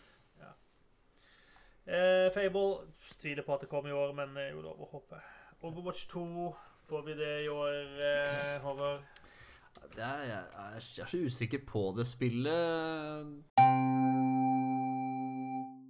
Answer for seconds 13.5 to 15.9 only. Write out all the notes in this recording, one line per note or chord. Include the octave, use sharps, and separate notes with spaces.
C3 G5